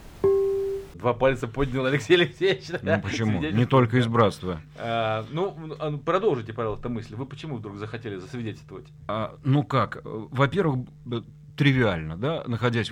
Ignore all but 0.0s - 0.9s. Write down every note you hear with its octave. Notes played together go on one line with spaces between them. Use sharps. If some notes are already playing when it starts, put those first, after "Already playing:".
G4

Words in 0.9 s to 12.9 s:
Два пальца поднял Алексей Алексеевич. Ну почему? Не только из Братства. А, ну, а, продолжите, пожалуйста, мысль. Вы почему вдруг захотели засвидетельствовать? А, ну как, во-первых, тривиально, да, находясь